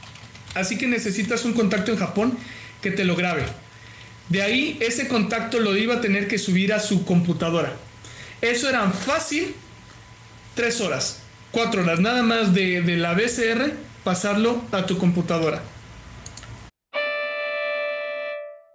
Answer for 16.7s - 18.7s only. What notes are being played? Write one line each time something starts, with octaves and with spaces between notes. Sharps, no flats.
D5 E5